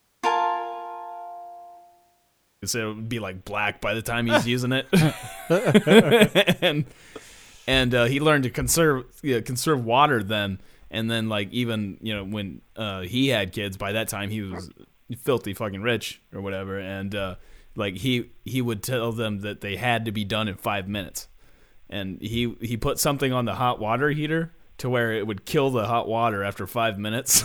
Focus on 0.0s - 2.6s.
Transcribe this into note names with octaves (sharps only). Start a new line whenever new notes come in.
F4 A#4 G#5 A5